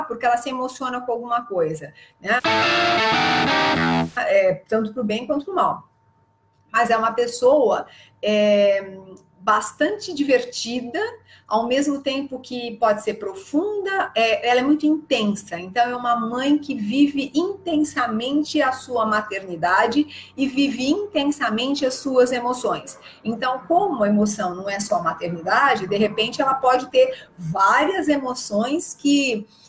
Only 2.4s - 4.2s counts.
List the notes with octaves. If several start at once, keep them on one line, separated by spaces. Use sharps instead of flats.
E4 A4
E4 F4 D5 E5 F5
A3 A4
E2 D#4 A4 F#5 G5
C#4 D#4 G4
E2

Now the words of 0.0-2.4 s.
porque ela se emociona com alguma coisa, né?